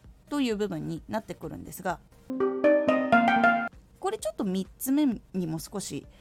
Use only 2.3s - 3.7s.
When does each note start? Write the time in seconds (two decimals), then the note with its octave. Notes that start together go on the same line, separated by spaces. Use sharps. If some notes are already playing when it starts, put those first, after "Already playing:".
Already playing: C4
2.40 G4
2.64 D#4 D5
2.88 C4 D#5
3.12 A#3 F5
3.28 G5
3.36 A#3
3.44 F5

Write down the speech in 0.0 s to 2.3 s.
という部分になってくるんですが